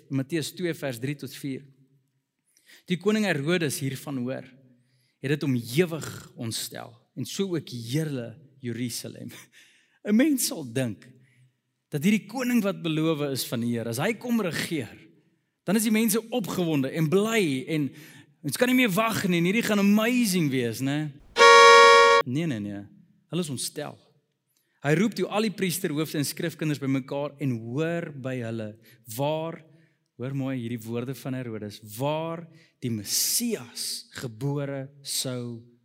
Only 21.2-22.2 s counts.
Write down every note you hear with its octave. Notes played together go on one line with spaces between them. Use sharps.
A#4 C#5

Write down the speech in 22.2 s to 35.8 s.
Nee, nee, nee. Hulle is ontstel. Hy roep toe al die priesterhoofde en skrifkinders bymekaar en hoor by hulle waar hoor mooi hierdie woorde van Herodes, waar die Messias gebore sou